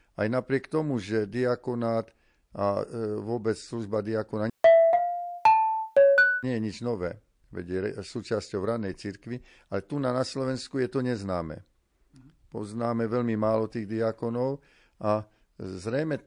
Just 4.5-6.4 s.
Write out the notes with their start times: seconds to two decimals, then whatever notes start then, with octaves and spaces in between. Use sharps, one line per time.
4.64 E5
4.93 F5
5.45 A5
5.97 C#5
6.18 F#6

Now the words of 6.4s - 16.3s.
nie je nič nové veď je súčasťou ranej cirkvi, ale tu na, Slovensku je to neznáme. Poznáme veľmi málo tých diakonov a zrejme